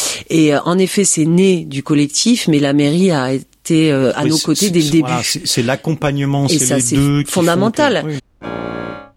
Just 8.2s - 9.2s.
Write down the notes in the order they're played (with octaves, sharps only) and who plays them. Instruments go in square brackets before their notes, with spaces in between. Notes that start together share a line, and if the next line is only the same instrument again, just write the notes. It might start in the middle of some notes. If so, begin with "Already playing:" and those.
[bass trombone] A#1 [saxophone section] G#2 C#4 D5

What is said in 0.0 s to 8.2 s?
Et en effet, c'est né du collectif, mais la mairie a euh, à nos côtés dès le début. c'est l'accompagnement, c'est les deux. Fondamental.